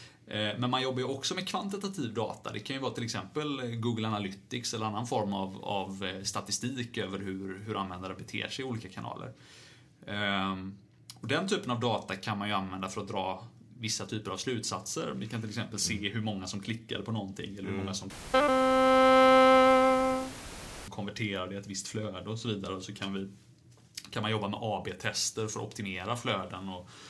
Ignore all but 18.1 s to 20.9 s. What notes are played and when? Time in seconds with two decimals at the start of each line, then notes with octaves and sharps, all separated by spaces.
18.34 C4
18.41 D4
18.48 C4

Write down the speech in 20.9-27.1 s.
konverterade i ett visst flöde och så vidare. Och så kan, vi, kan man jobba med AB-tester för att optimera flöden och,